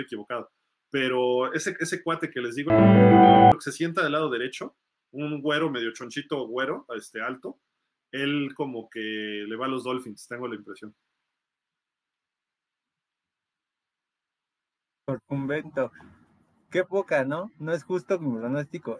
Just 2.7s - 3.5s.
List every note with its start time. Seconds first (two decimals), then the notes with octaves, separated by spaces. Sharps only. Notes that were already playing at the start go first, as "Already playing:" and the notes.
Already playing: A2 E5
2.78 G3
2.95 B3
3.11 A2 F#5
3.23 A2 G5
3.35 F#5